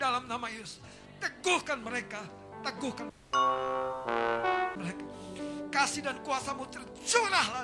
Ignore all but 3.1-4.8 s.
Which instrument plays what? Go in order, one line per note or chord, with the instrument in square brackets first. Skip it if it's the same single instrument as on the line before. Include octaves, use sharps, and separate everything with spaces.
[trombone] C3 [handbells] C#6 F6
[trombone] A#2
F#4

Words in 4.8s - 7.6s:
mereka. Kasih dan kuasamu tercurahlah